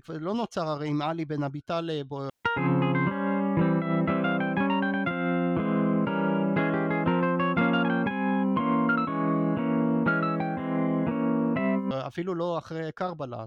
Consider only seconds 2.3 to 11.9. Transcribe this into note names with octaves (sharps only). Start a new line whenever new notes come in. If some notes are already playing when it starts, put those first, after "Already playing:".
A#4
C#3 F3 C4 G#4
G#4
C5
G3 C#4
E3 G3 C4
E5
E3 G3 C4 E5
F5
G5
G3 C#4 G#5
A#5
G5
G5
F3 C4 F5
E3 G#3 C4
E3 G3 C#4 A#4
E3 G#3 C#4 G#4
G4
G#4
F3 C4 A#4
C5
C#5
F3 A#3 C#4 F5
F5
G#5
G5
G3 C4 G#5
E3 A#3 C#4 C6
F6
E6
E3 G#3 C#4 C#6
E3 A#3 C#4
E3 G#3 C#4 F6
E6
G5
E3 G#3 C4
E3 A#3 C#4
G3 C4 E5